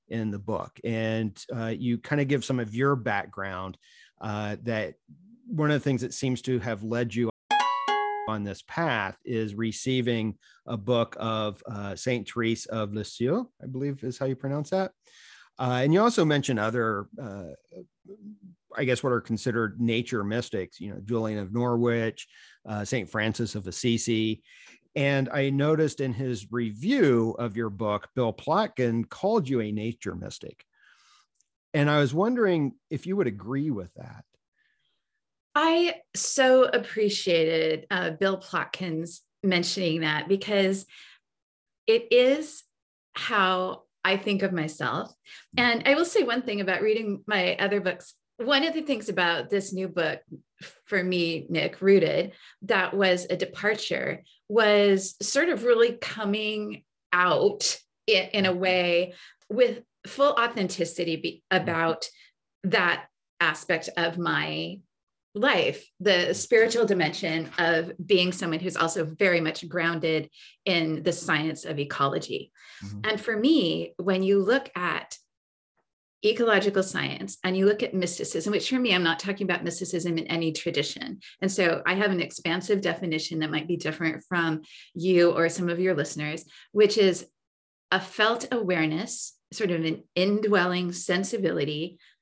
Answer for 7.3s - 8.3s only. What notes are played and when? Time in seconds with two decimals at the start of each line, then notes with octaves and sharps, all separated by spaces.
7.51 G#5
7.60 C#5 B5
7.88 G#4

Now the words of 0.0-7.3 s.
in the book and uh, you kind of give some of your background uh, that one of the things that seems to have led you